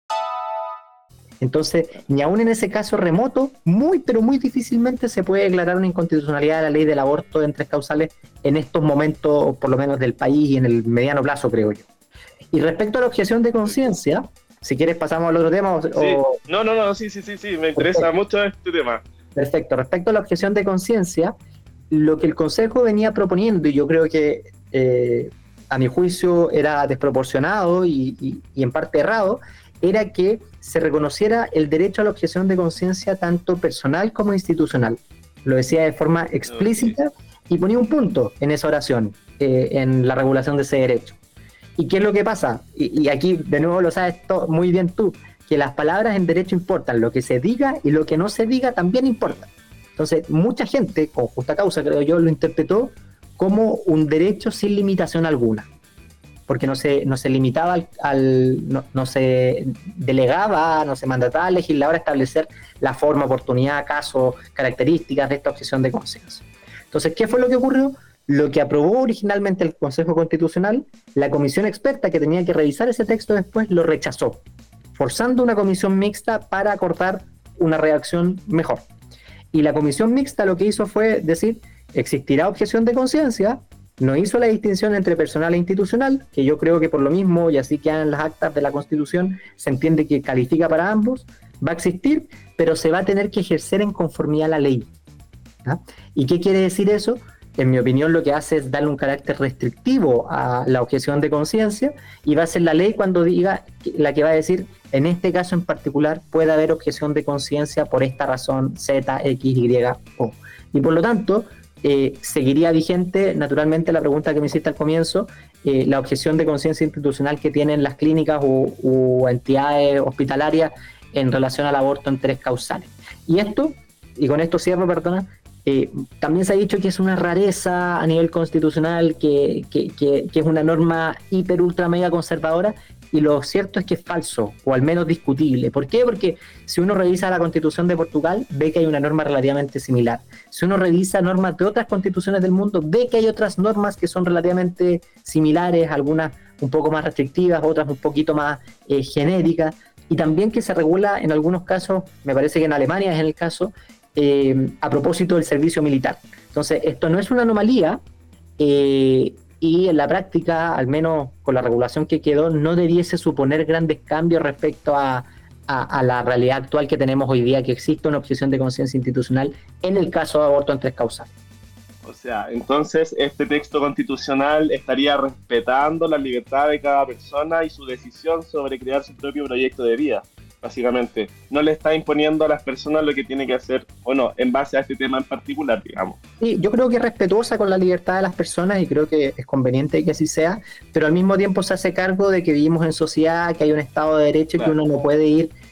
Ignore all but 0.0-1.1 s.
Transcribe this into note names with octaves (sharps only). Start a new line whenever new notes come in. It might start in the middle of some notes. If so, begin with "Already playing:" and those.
E5 F#5 A5 B5 D#6 E6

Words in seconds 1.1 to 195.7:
Entonces, ni aún en ese caso remoto, muy, pero muy difícilmente se puede declarar una inconstitucionalidad de la ley del aborto en tres causales en estos momentos, por lo menos del país y en el mediano plazo, creo yo. Y respecto a la objeción de conciencia, si quieres pasamos al otro tema. No, no, no, sí, sí, sí, sí, me interesa mucho este tema. Perfecto. Respecto a la objeción de conciencia, lo que el Consejo venía proponiendo, y yo creo que eh, a mi juicio era desproporcionado y, en parte errado, era que se reconociera el derecho a la objeción de conciencia tanto personal como institucional. Lo decía de forma explícita y ponía un punto en esa oración, eh, en la regulación de ese derecho. ¿Y qué es lo que pasa? Y, aquí de nuevo lo sabes muy bien tú, que las palabras en derecho importan, lo que se diga y lo que no se diga también importa. Entonces, mucha gente, con justa causa creo yo, lo interpretó como un derecho sin limitación alguna, porque no se, no se limitaba al, no, se delegaba, no se mandataba al legislador a establecer la forma, oportunidad, caso, características de esta objeción de conciencia. Entonces, ¿qué fue lo que ocurrió? Lo que aprobó originalmente el Consejo Constitucional, la comisión experta que tenía que revisar ese texto después lo rechazó, forzando una comisión mixta para acortar una reacción mejor. Y la comisión mixta lo que hizo fue decir, existirá objeción de conciencia, no hizo la distinción entre personal e institucional, que yo creo que por lo mismo, y así quedan las actas de la Constitución, se entiende que califica para ambos, va a existir, pero se va a tener que ejercer en conformidad a la ley. ¿Y qué quiere decir eso? En mi opinión, lo que hace es darle un carácter restrictivo a la objeción de conciencia y va a ser la ley cuando diga la que va a decir, en este caso en particular, puede haber objeción de conciencia por esta razón Z, X, Y, O. Y por lo tanto, eh, seguiría vigente, naturalmente, la pregunta que me hiciste al comienzo, eh, la objeción de conciencia institucional que tienen las clínicas o entidades hospitalarias en relación al aborto en tres causales. Y esto, y con esto cierro, perdona, eh, también se ha dicho que es una rareza a nivel constitucional, que, es una norma hiper, ultra, mega conservadora, y lo cierto es que es falso, o al menos discutible. ¿Por qué? Porque si uno revisa la constitución de Portugal, ve que hay una norma relativamente similar. Si uno revisa normas de otras constituciones del mundo, ve que hay otras normas que son relativamente similares, algunas un poco más restrictivas, otras un poquito más eh, genéricas, y también que se regula en algunos casos, me parece que en Alemania es el caso, eh, a propósito del servicio militar. Entonces, esto no es una anomalía eh, y en la práctica, al menos con la regulación que quedó, no debiese suponer grandes cambios respecto a, la realidad actual que tenemos hoy día, que existe una objeción de conciencia institucional en el caso de aborto en tres causas. O sea, entonces este texto constitucional estaría respetando la libertad de cada persona y su decisión sobre crear su propio proyecto de vida básicamente. No le está imponiendo a las personas lo que tiene que hacer o no, en base a este tema en particular, digamos. Sí, yo creo que es respetuosa con la libertad de las personas y creo que es conveniente que así sea, pero al mismo tiempo se hace cargo de que vivimos en sociedad, que hay un Estado de Derecho y que uno no puede ir